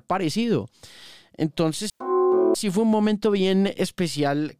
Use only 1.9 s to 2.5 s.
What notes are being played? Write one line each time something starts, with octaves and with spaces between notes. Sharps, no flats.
C4 F#4
A2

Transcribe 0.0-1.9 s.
parecido. Entonces